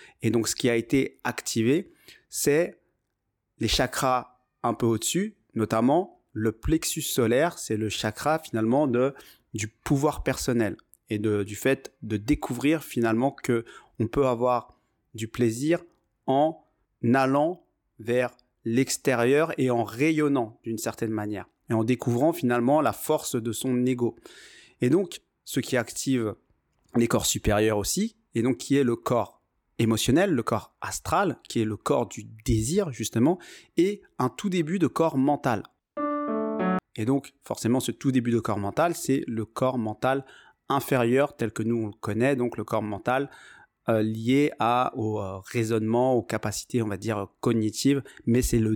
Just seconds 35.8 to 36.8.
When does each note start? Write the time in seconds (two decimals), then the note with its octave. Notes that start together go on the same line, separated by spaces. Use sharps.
35.97 D4
36.28 A3
36.59 F#3